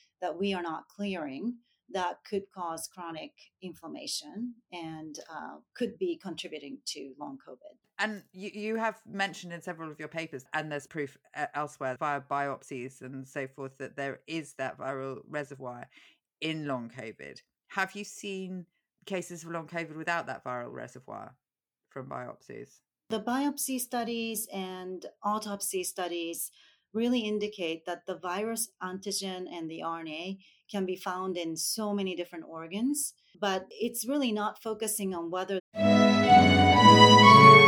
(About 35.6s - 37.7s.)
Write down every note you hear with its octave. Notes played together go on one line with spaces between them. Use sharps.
G#2 G#3 B3 E5
F#2 D3 G#3 B3 F#5
A2 G#3 B3 B5
C#3 F#3 A3 C#6